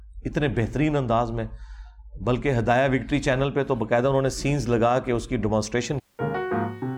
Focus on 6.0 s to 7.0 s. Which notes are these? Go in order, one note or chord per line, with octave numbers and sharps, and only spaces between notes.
D#2 C#3 G#3 A#4
F#4
G#2 F3 A#3
C3